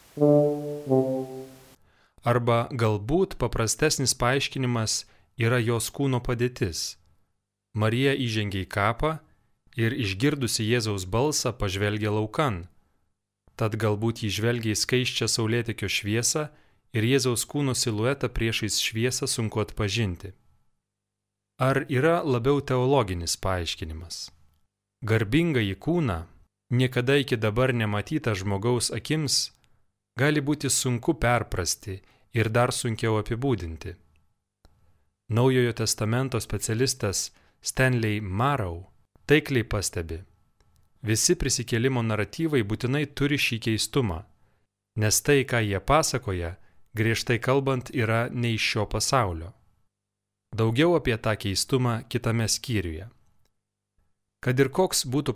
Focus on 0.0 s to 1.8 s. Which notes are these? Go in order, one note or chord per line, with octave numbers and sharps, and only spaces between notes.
D3
C3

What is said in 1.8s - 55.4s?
Arba galbūt paprastesnis paaiškinimas yra jos kūno padėtis. Marija įžengė į kapą ir išgirdusi Jėzaus balsą pažvelgė laukan. Tad galbūt jį žvelgia į skaiščią saulėtekio šviesą ir Jėzaus kūno siluetą priešais šviesą sunku atpažinti. Ar yra labiau teologinis paaiškinimas? Garbinga į kūną, niekada iki dabar nematyta žmogaus akims, gali būti sunku perprasti ir dar sunkiau apibūdinti. Naujojo testamento specialistas Stanley Marrow taikliai pastebi, visi prisikėlimo naratyvai būtinai turi šį keistumą, nes tai, ką jie pasakoja, griežtai kalbant, yra ne iš šio pasaulio. Daugiau apie tą keistumą kitame skyriuje. Kad ir koks būtų